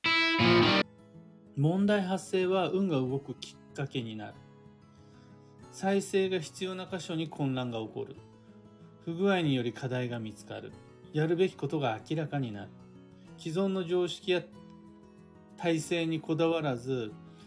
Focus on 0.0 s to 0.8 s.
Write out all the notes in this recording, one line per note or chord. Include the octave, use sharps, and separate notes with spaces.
E4
A#2 F3
D#3 G3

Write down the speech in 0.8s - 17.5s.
問題発生は運が動くきっかけになる。再生が必要な箇所に混乱が起こる。不具合により課題が見つかる。やるべきことが明らかになる。既存の常識や体制にこだわらず、